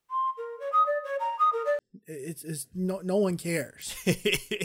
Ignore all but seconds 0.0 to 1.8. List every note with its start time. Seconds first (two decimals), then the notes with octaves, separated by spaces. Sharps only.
0.10 C6
0.38 A#4
0.60 C#5
0.72 D#6
0.86 D5
1.04 C#5
1.20 A#5
1.39 D#6
1.53 A#4
1.65 D5